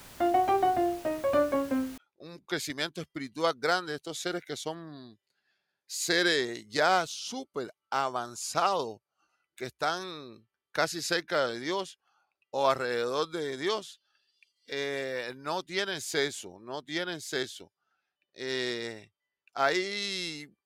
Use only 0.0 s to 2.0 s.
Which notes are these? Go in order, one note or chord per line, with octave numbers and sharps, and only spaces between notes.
F4 F5
F#4 F#5
G4 G5
F#4 F#5
F4 F5
D#4 D#5
C#5
D4 D5
C#4 C#5
C4 C5